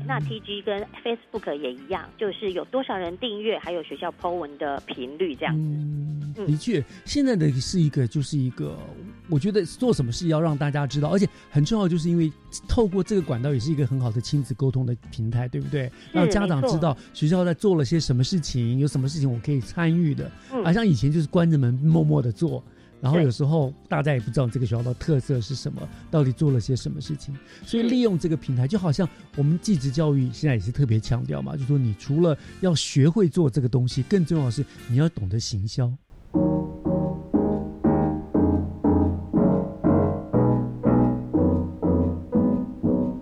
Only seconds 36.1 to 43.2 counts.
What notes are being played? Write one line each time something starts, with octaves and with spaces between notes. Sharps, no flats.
D#2 D#3 F#3
D#2 D#3 F#3
D#2 D#3 G#3 D#4
D#2 D#3 G#3 D#4
F2 D3 G#3 D#4
F2 D3 G#3 D#4
F#1 F#2 D#3 G#3
F#1 F#2 D#3 G#3
B1 B2 G#3 B3
B1 B2 G#3 B3
F2 D#3 F#3 B3
F2 D#3 F#3 B3
G#1 G#2 F#3 B3
G#1 G#2 F#3 B3